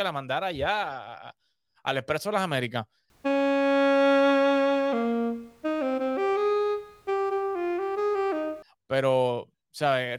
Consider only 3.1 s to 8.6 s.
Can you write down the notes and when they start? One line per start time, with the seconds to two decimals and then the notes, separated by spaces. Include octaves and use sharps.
3.26 C#4
4.93 A#3
5.64 D#4
5.82 C4
6.00 C4
6.18 G4
6.36 G#4
7.08 G4
7.31 G4
7.55 F4
7.79 G4
7.97 G#4
8.15 G4
8.32 D#4